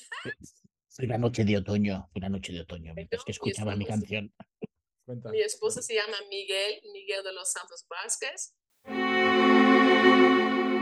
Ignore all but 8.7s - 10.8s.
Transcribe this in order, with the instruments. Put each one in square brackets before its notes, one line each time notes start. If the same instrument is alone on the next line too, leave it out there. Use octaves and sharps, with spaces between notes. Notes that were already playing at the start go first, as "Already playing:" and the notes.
[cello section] A3 C4 F#4